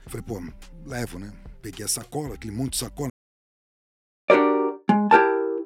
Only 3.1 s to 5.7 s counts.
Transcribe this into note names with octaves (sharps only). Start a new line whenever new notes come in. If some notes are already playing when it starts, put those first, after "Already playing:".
D4 F#4 G4 A#4 D5
G#3
E4 G4 A#4 A5